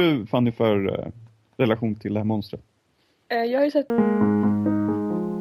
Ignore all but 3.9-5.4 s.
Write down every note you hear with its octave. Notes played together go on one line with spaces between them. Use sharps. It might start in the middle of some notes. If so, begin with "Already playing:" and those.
Already playing: A#3
G#3
G#2
G#2
D#4
G#3
F3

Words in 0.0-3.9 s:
Ja. du Fanny för eh, relation till det här monstret? Eh, Jag har ju sett